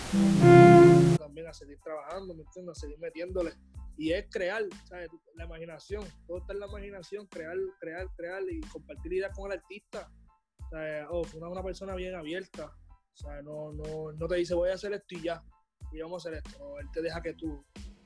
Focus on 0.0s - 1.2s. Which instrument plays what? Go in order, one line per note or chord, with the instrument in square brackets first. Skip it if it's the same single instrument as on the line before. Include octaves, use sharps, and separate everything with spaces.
[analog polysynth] E3 G3
C#3
[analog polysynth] C3 E3 [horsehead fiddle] F4
[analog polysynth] C#3
E3
C#3
E3
C#3
E3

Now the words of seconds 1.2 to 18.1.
también a seguir trabajando, ¿me? A seguir metiéndole. Y es crear, ¿sabes? La imaginación, todo está en la imaginación, crear, crear, crear y compartir ideas con el artista. ¿sabes? Oh, una, una persona bien abierta, o sea, no, no, no te dice voy a hacer esto y ya, y vamos a hacer esto. Él te deja que tú,